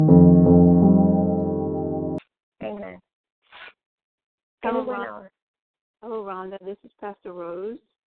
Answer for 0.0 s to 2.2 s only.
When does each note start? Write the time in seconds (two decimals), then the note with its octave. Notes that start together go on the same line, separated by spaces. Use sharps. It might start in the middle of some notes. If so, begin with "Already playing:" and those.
Already playing: D#3
0.08 F2
0.46 F2
0.82 G3